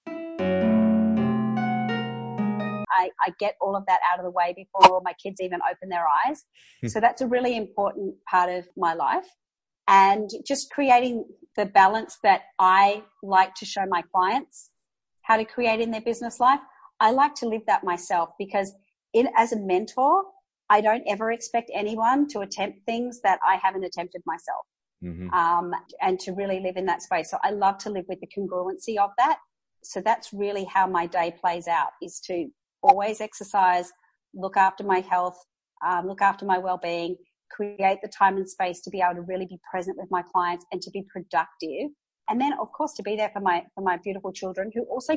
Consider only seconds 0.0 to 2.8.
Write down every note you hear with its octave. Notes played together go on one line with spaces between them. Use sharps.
E4
F#2
A3
C3
F#5
A#4
G#3
D#5